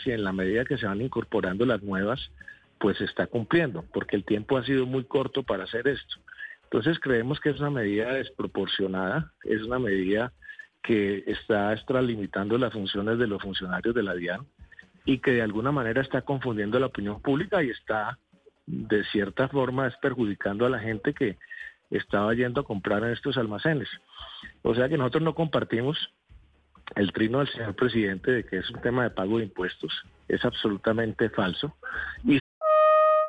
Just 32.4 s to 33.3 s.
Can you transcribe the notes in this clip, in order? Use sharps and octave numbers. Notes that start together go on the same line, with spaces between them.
D#5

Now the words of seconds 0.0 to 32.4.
y en la medida que se van incorporando las nuevas, pues se está cumpliendo, porque el tiempo ha sido muy corto para hacer esto. Entonces creemos que es una medida desproporcionada, es una medida que está extralimitando las funciones de los funcionarios de la DIAN y que de alguna manera está confundiendo la opinión pública y está de cierta forma es perjudicando a la gente que estaba yendo a comprar en estos almacenes. O sea que nosotros no compartimos el trino del señor presidente de que es un tema de pago de impuestos. Es absolutamente falso. Y